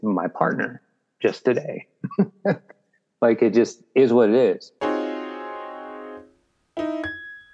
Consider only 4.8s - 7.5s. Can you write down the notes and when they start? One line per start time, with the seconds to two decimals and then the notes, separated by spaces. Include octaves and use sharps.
4.81 C4 D#4 F4 F#4 G#4 C#5
6.77 D#4 E4
7.04 G#6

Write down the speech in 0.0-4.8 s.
my partner just today. like it just is what it is.